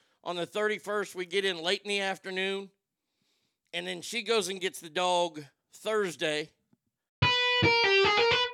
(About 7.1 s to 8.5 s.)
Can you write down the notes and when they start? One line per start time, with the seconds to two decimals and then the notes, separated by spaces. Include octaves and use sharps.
7.23 B4
7.64 A#4
7.84 G4
8.04 G#4
8.17 A#4
8.31 B4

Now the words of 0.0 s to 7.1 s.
on the 31st, we get in late in the afternoon, and then she goes and gets the dog Thursday.